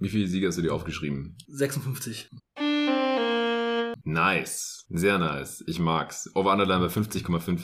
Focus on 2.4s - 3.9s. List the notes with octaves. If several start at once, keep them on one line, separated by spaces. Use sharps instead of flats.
D4
C4
A#3